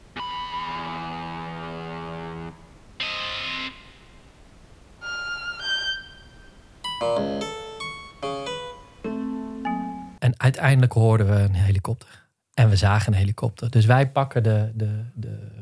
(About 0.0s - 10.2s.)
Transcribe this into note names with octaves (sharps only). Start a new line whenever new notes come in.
E2 B5
C4 D#5
F6
G6
B5
A#2
C#2
A4
C#6
C#3
B4
A3 C4
F#3 A#3 G#5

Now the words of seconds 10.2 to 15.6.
En uiteindelijk hoorden we een helikopter. En we zagen een helikopter. Dus wij pakken de, de, de,